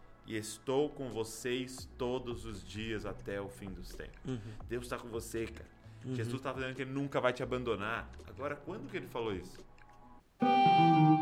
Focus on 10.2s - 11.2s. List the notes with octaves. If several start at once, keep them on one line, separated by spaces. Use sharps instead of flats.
B3 G4
F3
E3
D#3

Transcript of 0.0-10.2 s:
E estou com vocês todos os dias até o fim dos tempos. Uhum. Deus está com você, cara. Jesus tá dizendo que ele nunca vai te abandonar. Agora, quando que ele falou isso?